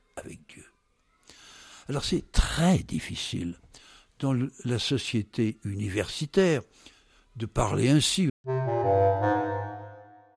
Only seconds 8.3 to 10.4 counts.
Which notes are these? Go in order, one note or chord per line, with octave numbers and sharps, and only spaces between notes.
C3
A#2
G2
G#2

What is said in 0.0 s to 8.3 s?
avec Dieu. Alors c'est très difficile dans la société universitaire de parler ainsi.